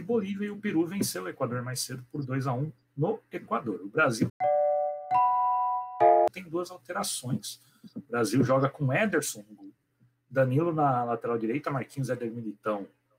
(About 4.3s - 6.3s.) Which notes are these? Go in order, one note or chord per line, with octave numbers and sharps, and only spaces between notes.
D5 F#5
F#5 B5
F4 A4 D#5 F5 G#5